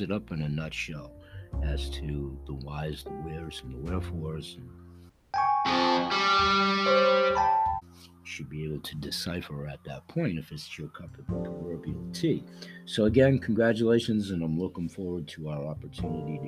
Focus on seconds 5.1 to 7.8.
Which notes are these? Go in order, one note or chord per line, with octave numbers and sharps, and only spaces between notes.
G5 G#5 C#6
F2 F3
G3
C5 C#5
G5 A5 B5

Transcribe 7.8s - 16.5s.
should be able to decipher at that point if it's your cup of proverbial tea. So, again, congratulations, and I'm looking forward to our opportunity